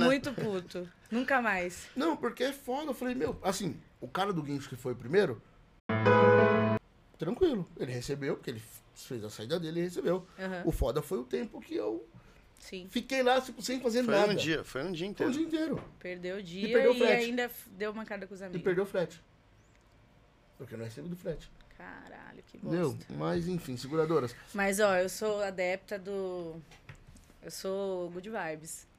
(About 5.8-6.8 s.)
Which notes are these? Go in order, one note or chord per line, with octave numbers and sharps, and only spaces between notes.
A2
G#3 G#4 B4
G#3
A3
A2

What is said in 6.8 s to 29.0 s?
tranquilo. Ele recebeu, porque ele fez a saída dele e recebeu. Aham. O foda foi o tempo que eu Sim. fiquei lá, tipo, sem fazer Foi nada. um dia, foi um dia Foi o inteiro. dia inteiro. Perdeu o dia e, perdeu o frete. ainda f- deu mancada com os E amigos. perdeu o frete. Porque eu não recebi do frete. Caralho, que Entendeu? bosta. Mas, enfim, seguradoras. Mas, ó, eu sou adepta do... Eu sou good vibes.